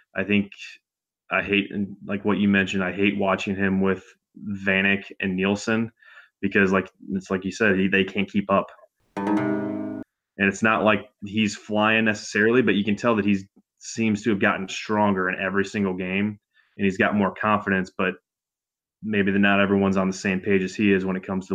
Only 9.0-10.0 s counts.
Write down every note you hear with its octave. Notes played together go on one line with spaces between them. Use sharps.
G2
G#2
C3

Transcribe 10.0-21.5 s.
And it's not like he's flying necessarily, but you can tell that he seems to have gotten stronger in every single game, and he's got more confidence. But maybe the, not everyone's on the same page as he is when it comes to